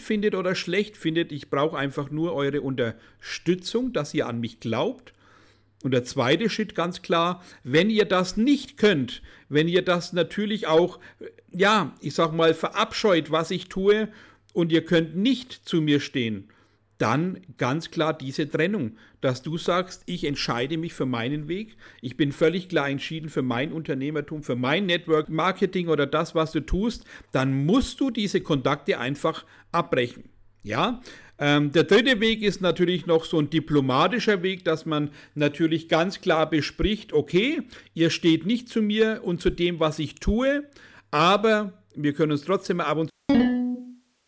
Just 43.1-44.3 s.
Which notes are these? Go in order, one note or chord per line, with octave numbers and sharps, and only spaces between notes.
C#4
A#3
B3